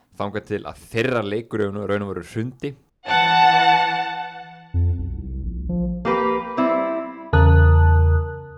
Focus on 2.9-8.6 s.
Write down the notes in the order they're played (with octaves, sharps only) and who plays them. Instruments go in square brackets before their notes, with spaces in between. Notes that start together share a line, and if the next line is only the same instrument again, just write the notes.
[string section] E3 F#5 A5
[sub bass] F2
B1
C2
A#1
F3
[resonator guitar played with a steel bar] A#3 G4 B4
G3 C4 E4
[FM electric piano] E2 C#3 A#4 A5 D#6 F#6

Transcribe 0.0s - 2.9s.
þangað til að þeirra leikur raun og veru hrundi.